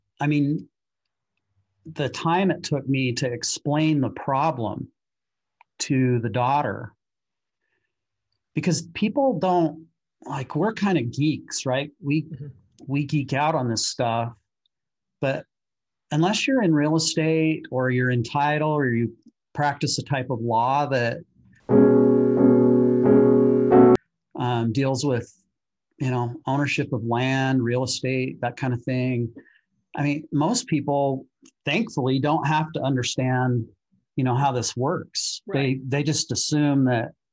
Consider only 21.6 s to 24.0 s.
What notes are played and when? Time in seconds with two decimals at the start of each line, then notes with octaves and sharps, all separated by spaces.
21.69 B2 G#3 C#4
22.37 B2 G#3 C#4
23.03 B2 G#3 C#4
23.71 B2 A3 C#4 F#4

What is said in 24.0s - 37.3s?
um, deals with you know ownership of land real estate that kind of thing i mean most people thankfully don't have to understand you know how this works right. they they just assume that